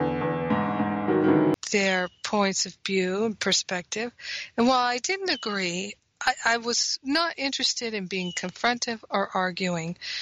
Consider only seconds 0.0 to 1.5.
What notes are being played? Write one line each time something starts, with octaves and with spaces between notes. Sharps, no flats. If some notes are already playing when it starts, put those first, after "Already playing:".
Already playing: E2 D3
E2
G#2
G#2
D#3 F#3
D#3
D3 E3
F#3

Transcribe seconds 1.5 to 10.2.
their points of view and perspective. And while I didn't agree, I, I was not interested in being confrontive or arguing.